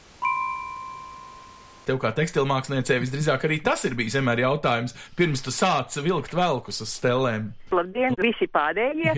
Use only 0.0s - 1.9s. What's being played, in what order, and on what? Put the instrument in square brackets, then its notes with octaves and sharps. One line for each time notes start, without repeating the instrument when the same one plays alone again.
[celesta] B5 C6 D7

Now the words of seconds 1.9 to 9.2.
Tev kā tekstilmāksliniecei visdrīzāk arī tas ir bijis vienmēr jautājums, pirms tu sāc vilkt velkus uz stelēm. Labdien, visi pārējie!